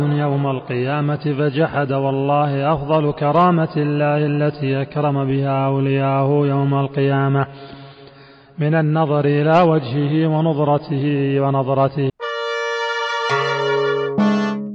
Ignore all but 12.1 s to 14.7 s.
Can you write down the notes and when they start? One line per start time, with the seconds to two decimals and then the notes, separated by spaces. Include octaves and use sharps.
12.22 A#4 D5
13.29 C#3
14.18 G2 G#3 A3 D4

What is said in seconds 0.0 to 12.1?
يوم القيامة فجحد والله أفضل كرامة الله التي أكرم بها أولياءه يوم القيامة. من النظر إلى وجهه ونظرته ونظرته